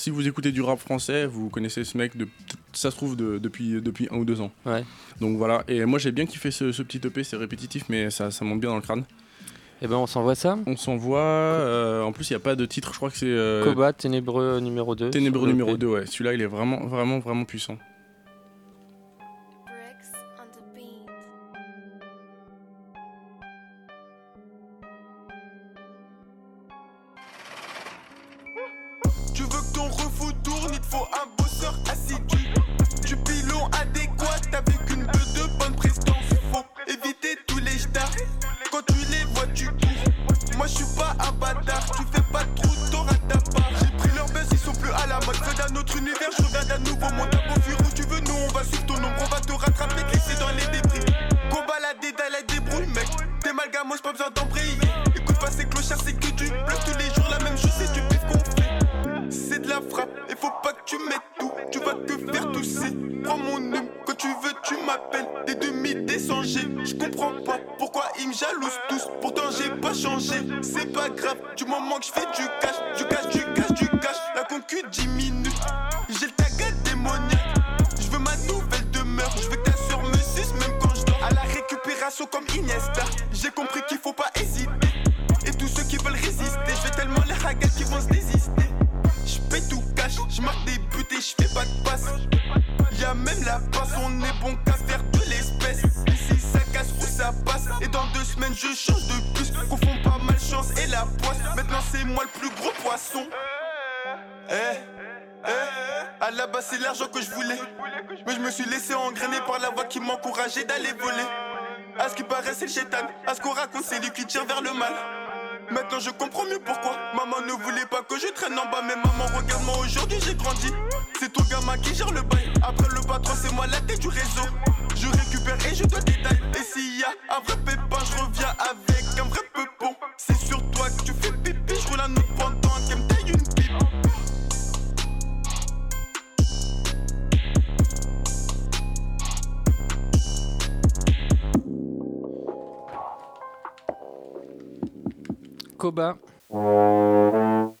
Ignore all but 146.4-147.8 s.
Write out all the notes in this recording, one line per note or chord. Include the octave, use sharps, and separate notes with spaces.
G#2
A2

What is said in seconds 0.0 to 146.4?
si vous écoutez du rap français, vous connaissez ce mec, de, ça se trouve de- depuis, depuis un ou deux ans. Ouais. Donc voilà, et moi j'ai bien kiffé ce, ce petit EP, c'est répétitif, mais ça, ça monte bien dans le crâne. Et ben on s'envoie ça On s'envoie, euh, en plus il n'y a pas de titre, je crois que c'est. euh, Koba, Ténébreux numéro 2. Ténébreux numéro EP. 2, ouais. Celui-là, il est vraiment, vraiment, vraiment puissant. La. Fais d'un autre univers, je reviens d'un nouveau monde. Beau fuir où tu veux, nous on va suivre ton ombre. On va te rattraper, te laisser dans les débris. Qu'on balader dans la débrouille, mec. T'es gamos, pas besoin d'embrayer. Écoute pas ces clochards, c'est que du bluff. Tous les jours, la même chose, c'est du pif qu'on fait. C'est de la frappe, et faut pas que tu mettes tout. Tu vas te faire tousser. Prends mon nom, quand tu veux, tu m'appelles. Des demi descendés, je comprends pas pourquoi ils me jalousent tous. Pourtant, j'ai pas changé, c'est pas grave. Du moment que je fais du cash, du cash, l'argent que je voulais. Mais je me suis laissé engrainer par la voix qui m'encourageait d'aller voler. À ce qui paraît c'est le chétan. À ce qu'on raconte c'est lui qui tire vers le mal. Maintenant je comprends mieux pourquoi Maman ne voulait pas que je traîne en bas Mais maman regarde-moi aujourd'hui j'ai grandi C'est ton gamin qui gère le bail Après le patron c'est moi la tête du réseau Je récupère et je te détaille Et s'il y a un vrai pépin je reviens avec un vrai peupon C'est sur toi que tu Koba.